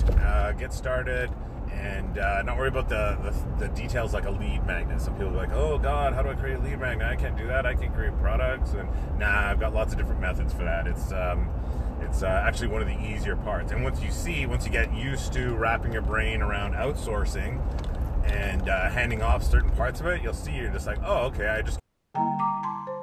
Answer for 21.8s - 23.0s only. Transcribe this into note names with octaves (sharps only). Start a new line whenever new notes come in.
D3 G3 A#3 E4 G5 A#5
A#5 D6
A5 C6
C5